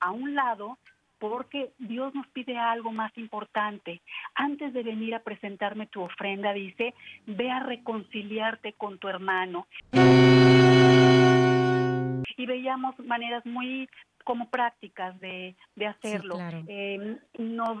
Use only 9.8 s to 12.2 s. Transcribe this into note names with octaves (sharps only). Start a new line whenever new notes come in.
C3 F#4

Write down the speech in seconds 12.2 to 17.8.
Y veíamos maneras muy como prácticas de, de hacerlo. Em, no,